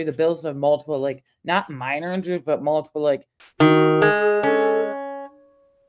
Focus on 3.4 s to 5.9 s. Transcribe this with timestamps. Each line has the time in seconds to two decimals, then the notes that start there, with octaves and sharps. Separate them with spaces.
3.60 D#3 F#4
4.01 G#3 G#4
4.43 C#4 A4